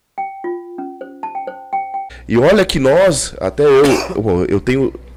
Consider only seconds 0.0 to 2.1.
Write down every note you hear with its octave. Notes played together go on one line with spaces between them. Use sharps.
G5
F4
C#4
C5
A5
G5
C5
G5
G5